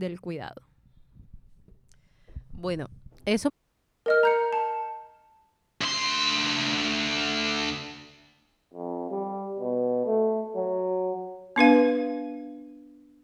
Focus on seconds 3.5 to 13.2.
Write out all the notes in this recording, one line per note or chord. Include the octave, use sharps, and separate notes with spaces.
A#4 D#5 F6
A#5 G6 C#7
A5
D2 C6
F2
G3
B2
A3
F#3
B3 D4 B4 F5